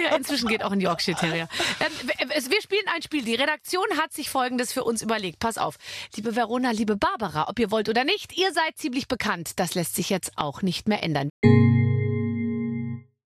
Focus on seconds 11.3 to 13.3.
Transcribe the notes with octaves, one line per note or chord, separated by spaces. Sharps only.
G#2 C3 A#3 G#4 C7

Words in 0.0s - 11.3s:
Ja, inzwischen geht auch ein Yorkshire Terrier. Ähm, wir spielen ein Spiel. Die Redaktion hat sich Folgendes für uns überlegt. Pass auf. Liebe Verona, liebe Barbara, ob ihr wollt oder nicht, ihr seid ziemlich bekannt. Das lässt sich jetzt auch nicht mehr ändern.